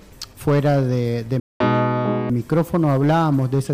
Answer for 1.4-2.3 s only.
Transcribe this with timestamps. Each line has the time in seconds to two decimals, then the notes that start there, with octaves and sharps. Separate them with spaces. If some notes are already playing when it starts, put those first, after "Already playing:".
1.60 B2 G#3 D#4 F#4
2.05 G#3 D#4 F#4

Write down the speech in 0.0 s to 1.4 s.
fuera de, de